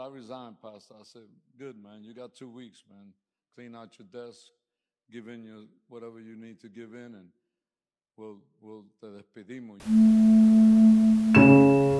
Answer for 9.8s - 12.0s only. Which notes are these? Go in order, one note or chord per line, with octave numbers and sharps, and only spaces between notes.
A3
C#3 E7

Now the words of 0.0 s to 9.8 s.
I resigned, Pastor. I said, good, man. You got two weeks, man. Clean out your desk, give in your whatever you need to give in, and we'll we'll te despedimos.